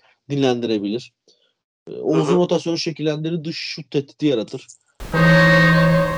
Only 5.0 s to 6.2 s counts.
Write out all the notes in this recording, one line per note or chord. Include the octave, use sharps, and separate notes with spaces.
E3 D#4 C5 C#5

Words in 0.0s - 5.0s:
dinlendirebilir. Ee, o uzun rotasyonu şekillendirir. Dış şut tehdidi yaratır.